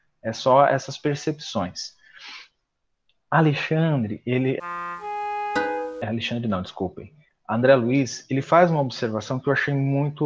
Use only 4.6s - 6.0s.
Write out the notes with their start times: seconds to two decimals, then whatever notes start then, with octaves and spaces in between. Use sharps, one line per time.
4.61 F3
5.01 G#4
5.55 D#4 B4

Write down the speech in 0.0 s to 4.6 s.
é só essas percepções. Alexandre, ele